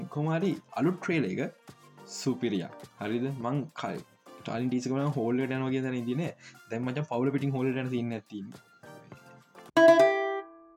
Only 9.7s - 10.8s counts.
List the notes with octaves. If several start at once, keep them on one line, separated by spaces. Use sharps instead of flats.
E4
E4
G4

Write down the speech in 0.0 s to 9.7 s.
කොමාරි අලුත් ට්‍රේල එක සුපිරිය හරිද? මං කල් ටලින් ටිසකම හෝල්ලට යන වගේ තන තින දැම්මට පවල පිටින් හෝලට තින්න ඇති